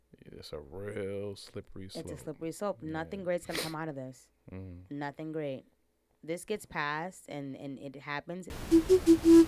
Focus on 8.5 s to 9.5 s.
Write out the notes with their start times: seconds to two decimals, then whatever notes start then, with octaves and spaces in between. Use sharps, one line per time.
8.71 E4
8.89 F#4
9.07 E4
9.24 E4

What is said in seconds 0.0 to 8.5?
it's a real slippery slope. it's a slippery slope. Nothing great's gonna come out of this. Mm. Nothing great. This gets passed and and it happens.